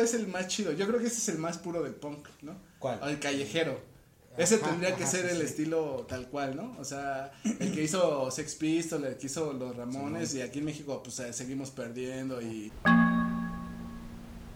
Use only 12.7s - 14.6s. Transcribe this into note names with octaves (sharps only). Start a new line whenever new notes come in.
F3 A#3 C#6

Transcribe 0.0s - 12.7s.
es el más chido. Yo creo que ese es el más puro del punk, ¿no? ¿Cuál? O el callejero. Ese Ajá, tendría que ajá, ser sí, el sí. estilo tal cual, ¿no? O sea, el que hizo Sex Pistols, el que hizo Los Ramones, y aquí en México, pues eh, seguimos perdiendo y